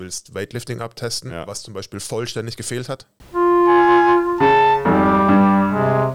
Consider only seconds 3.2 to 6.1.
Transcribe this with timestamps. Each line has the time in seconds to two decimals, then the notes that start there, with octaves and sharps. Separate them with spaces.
3.33 F4
3.68 G#5
4.40 C#3 A5
4.85 G#1 F2 G3 G4
5.29 G2
5.72 C3 G#3